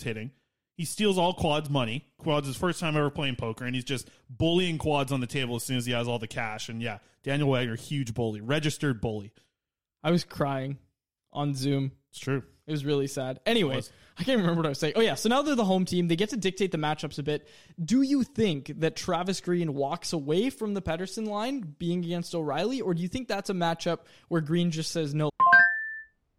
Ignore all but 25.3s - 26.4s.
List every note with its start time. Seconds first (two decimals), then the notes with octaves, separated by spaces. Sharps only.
25.40 C6
25.46 F5
25.53 G6
25.59 A6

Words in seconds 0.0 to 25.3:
hitting. He steals all Quad's money. Quad's his first time ever playing poker, and he's just bullying Quads on the table as soon as he has all the cash. And yeah, Daniel Wagner, huge bully, registered bully. I was crying on Zoom. It's true. It was really sad. Anyways. I can't remember what I was saying. Oh yeah, so now they're the home team. They get to dictate the matchups a bit. Do you think that Travis Green walks away from the Pettersson line being against O'Reilly, or do you think that's a matchup where Green just says no?